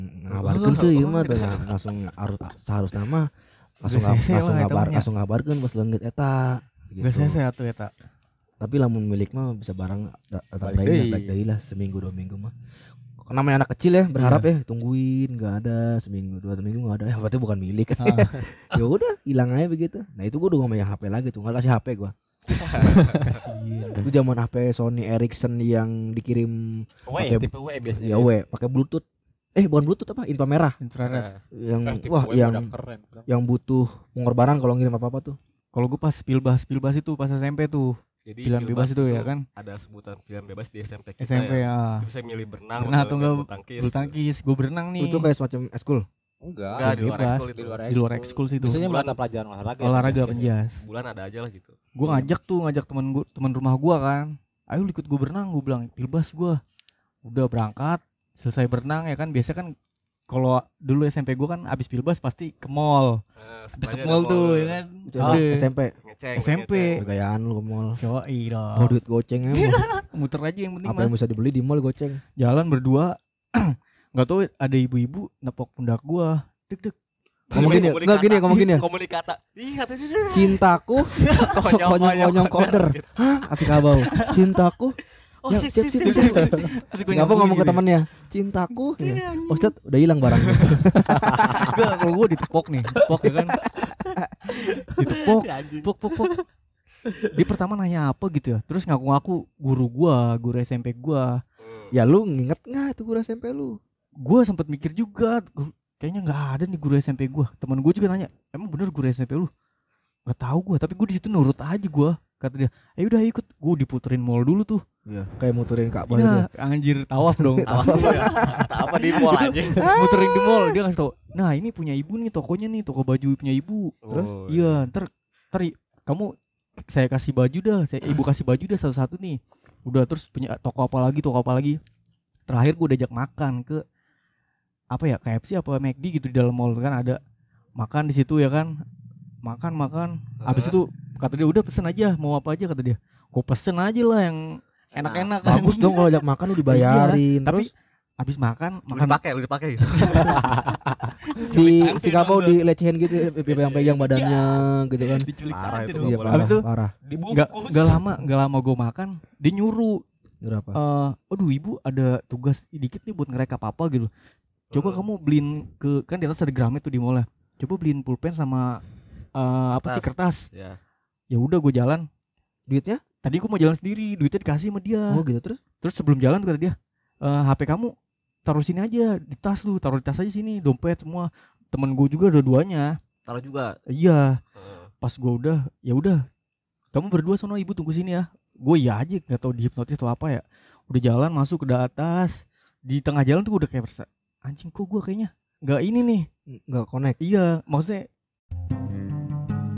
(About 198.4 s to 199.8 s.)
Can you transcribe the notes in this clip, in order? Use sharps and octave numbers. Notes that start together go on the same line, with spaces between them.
F2
G2 C3 C4
G2
D3
D3
G#2 D3 G#3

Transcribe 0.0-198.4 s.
ngabarkan sih iya mah tuh lang- langsung harus seharusnya mah langsung hese langsung ngabar langsung ngabarkan pas leungit eta gitu. Gak saya tuh ya tak. Tapi lamun milik mah bisa barang da- datang deui lah, lah seminggu dua minggu mah. Namanya anak kecil ya berharap ya tungguin nggak ada seminggu dua minggu nggak ada ya berarti bukan milik ya udah hilang aja begitu nah itu gua udah ngomong yang HP lagi tuh nggak kasih HP gua itu zaman HP Sony Ericsson yang dikirim W pakai tipe W biasanya. ya we pakai Bluetooth eh bukan bluetooth apa infra merah infrared. yang tipe wah yang keren. yang butuh pengorbanan kalau ngirim apa apa tuh Kalau gue pas pilbas pilbas itu pas SMP tuh. Jadi Pilihan bebas itu ya kan? Ada sebutan pilihan bebas di SMP kita SMP ya. ya. Bisa milih berenang, Berenang atau enggak bulu tangkis. bulu tangkis. Gue berenang nih. itu kayak semacam eskul Enggak. Enggak, di luar bebas. ekskul itu. Di luar ekskul sih itu. Biasanya Bulan- mata pelajaran olahraga. Olahraga ya, penjas. Bulan ada aja lah gitu. Gue ngajak tuh ngajak temen gue teman rumah gua kan. Ayo ikut gue berenang gue bilang pilbas gua. Udah berangkat selesai berenang ya kan biasa kan kalau dulu SMP gua kan abis pilbas pasti ke mall. Eh, deket mall tuh ya kan? Itu Udah. SMP Ngeceng, SMP. gayaan lu ke mall. Yoi dong. mau duit goceng emang. Muter aja yang penting apa mah. yang bisa dibeli di mall goceng? Jalan berdua. Nggak tahu ada ibu-ibu nepok pundak gua. Tek tek Ngomong gini ya? Komunikata. Nggak, gini ya, ngomong gini ya? Komunikata. Ih, kata cintaku. Konyong-konyong koder. Hah? Hati kabau cintaku Oh, Ya, sip, sip, sip, sip, ngomong ke gitu. temannya cintaku ya. oh Ustaz, udah hilang barangnya Enggak, kalau gua ditepok nih, tepok ya kan. Ditepok, pok pok pok. Dia pertama nanya apa gitu ya. Terus ngaku-ngaku guru gua, guru SMP gua. ya lu nginget nggak itu guru SMP lu Gua sempet mikir juga, gua- kayaknya nggak ada nih guru SMP gua. Temen gua juga nanya, "Emang bener guru SMP lu?" Gak tahu gua, tapi gua di situ nurut aja gua. Kata dia, "Ayo udah ikut." Gua diputerin mall dulu tuh. Iya, kayak muterin Ka'bah gitu. Iya, anjir. Tawaf dong. Apa ya? apa di mall aja. muterin di mall dia ngasih tau nah ini punya ibu nih tokonya nih toko baju punya ibu. Terus? iya. Ntar ntar kamu saya kasih baju dah saya ibu kasih baju dah satu-satu nih. Udah terus punya toko apa lagi toko apa lagi? Terakhir gue diajak makan ke apa ya KFC apa McD gitu di dalam mall kan ada makan di situ ya kan? Makan makan. Habis itu kata dia udah pesen aja mau apa aja kata dia. Gue pesen aja lah yang enak-enak Bagus dong kalau ajak makan lu dibayarin. Iya, tapi Terus habis makan Lu makan dipakai, lu dipakai. di si Ka'bah dilecehin gitu pegang-pegang badannya gitu kan. Parah itu. Iya parah, itu parah. nggak nggak lama nggak lama gue makan dia nyuruh Berapa? eh aduh ibu ada tugas dikit nih buat ngereka apa gitu coba kamu beliin ke kan di atas ada Gramet tuh di mall coba beliin pulpen sama eh, apa sih kertas Ya. ya udah gue jalan Duitnya? Tadi gue mau jalan sendiri duitnya dikasih sama dia Oh gitu terus. terus sebelum jalan tuh kata dia "Eh, HP kamu taruh sini aja di tas lu taruh di tas aja sini dompet semua temen gue juga dua-duanya Taruh juga. iya Heeh. pas gua udah ya udah kamu berdua sono ibu tunggu sini ya gue ya aja nggak tahu dihipnotis atau apa ya udah jalan masuk ke atas di tengah jalan tuh udah kayak persa anjing kok gue kayaknya nggak ini nih Enggak connect. iya maksudnya